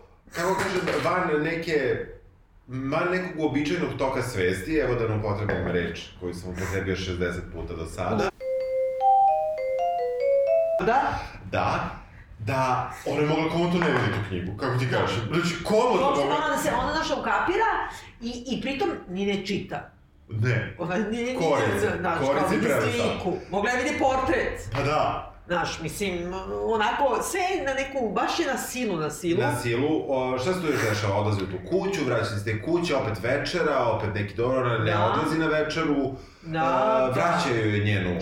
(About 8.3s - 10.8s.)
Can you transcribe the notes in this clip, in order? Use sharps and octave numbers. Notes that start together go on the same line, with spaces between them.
C5
C5
G5
D#5
C5
F5
B4
C#5
E5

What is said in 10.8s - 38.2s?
Luda. Da, da, ona je mogla komu to ne vidi tu knjigu, kako ti kažeš. Znači, komu to mogla... ona da se ona naša ukapira i, i pritom ni ne čita. Ne. Ona nije, nije, Korice, znaš, korice i sliku. Mogla je vidi portret. Pa da, Znaš, mislim, onako, sve na neku, baš je na silu, na silu. na silu, o, šta se tu još dešava? Odlazi u tu kuću, vraća se te kuće, opet večera, opet neki dobro, ne Da. odlazi na večeru, Da, a, da. vraćaju joj njenu...